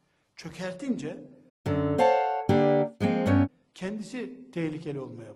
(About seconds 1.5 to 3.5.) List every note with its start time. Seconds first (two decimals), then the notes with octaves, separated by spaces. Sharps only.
1.66 F#2 D3
1.98 C5 C#5 F5 F#5 A5
2.49 D3 A#3 D4 G4 B4
3.00 F3 G#3 A#3 C4
3.26 G2 A3 B3 C#4 C#5